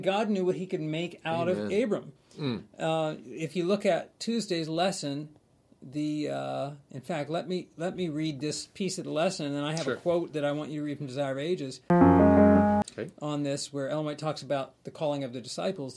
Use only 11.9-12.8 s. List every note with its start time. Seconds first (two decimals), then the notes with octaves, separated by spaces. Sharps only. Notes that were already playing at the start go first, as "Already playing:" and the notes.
Already playing: F3
12.01 F#2
12.19 G#3
12.37 G#3
12.56 G#3